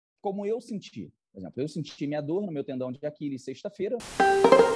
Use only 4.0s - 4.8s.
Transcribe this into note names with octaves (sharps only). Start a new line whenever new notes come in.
G4
A#4
C5
A#4